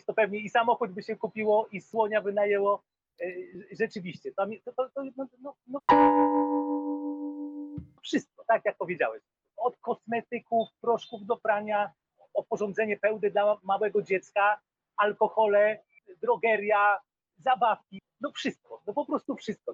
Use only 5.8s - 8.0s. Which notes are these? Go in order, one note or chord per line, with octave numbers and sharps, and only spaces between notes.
D4 B4 G#5 A#5 B5